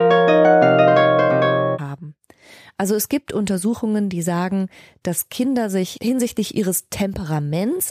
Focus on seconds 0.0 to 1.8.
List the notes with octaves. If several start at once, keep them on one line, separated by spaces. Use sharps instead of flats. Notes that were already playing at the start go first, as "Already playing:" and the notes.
Already playing: F3 A#4 F5
C#5
D#4 D#5
F#5
C3 F5
D#5
C5
F3 C#5
C5
C3
C#5